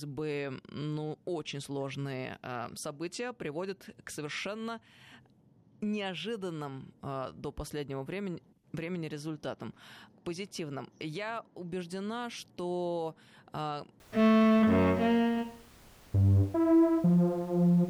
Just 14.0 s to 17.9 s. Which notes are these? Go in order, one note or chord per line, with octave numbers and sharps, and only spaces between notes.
A3
F#2
A#3
G2
E4
F3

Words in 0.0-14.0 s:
бы, ну, очень сложные а, события приводят к совершенно неожиданным до последнего времени времени результатом позитивным. Я убеждена, что э,